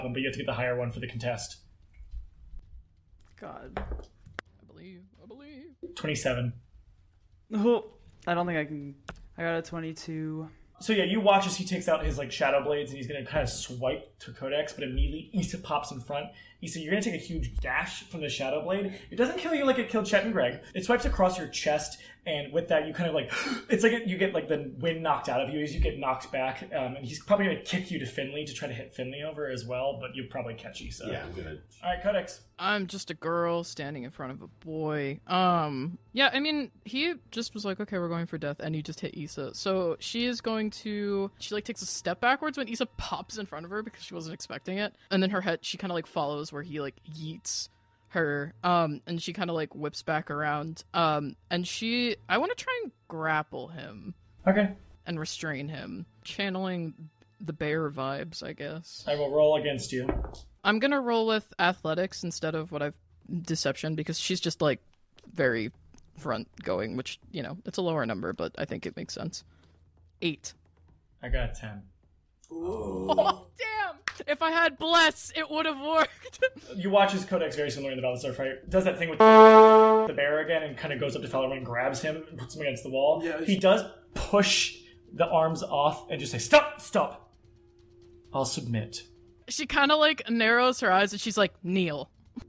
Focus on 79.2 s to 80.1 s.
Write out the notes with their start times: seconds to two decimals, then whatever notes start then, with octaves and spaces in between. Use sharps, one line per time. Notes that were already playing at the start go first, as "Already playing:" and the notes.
Already playing: A3